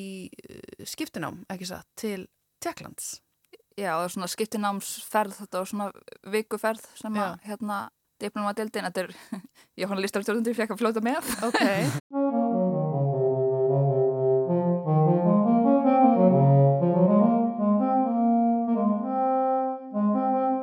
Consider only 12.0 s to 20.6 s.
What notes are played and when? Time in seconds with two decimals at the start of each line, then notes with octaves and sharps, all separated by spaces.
12.13 C#4
12.31 A#3
12.52 F#3
12.70 D#3
12.91 C#3
13.11 C3
13.29 C3
13.50 C3
13.68 C#3
13.88 C3
14.08 C3
14.47 F3
14.85 D#3
15.05 F3
15.25 G#3
15.44 A#3
15.64 C#4
15.84 C4
16.03 A#3
16.16 F#3
16.30 C#3
16.81 F3
16.95 F#3
17.07 G#3
17.20 A#3
17.59 G#3
17.79 C4
17.99 A#3
18.67 A#3
18.76 G#3
18.96 C4
19.94 G#3
20.13 C4
20.32 C4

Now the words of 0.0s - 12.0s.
uh, skiptinám, ekki satt, til Tjekklands. Já, það var svona skiptinámsferð, þetta var svona vikuferð sem að, hérna, diplomadeildin, þetta er, ég hann listarstjórnundur, ég fekk að flóta með, okay.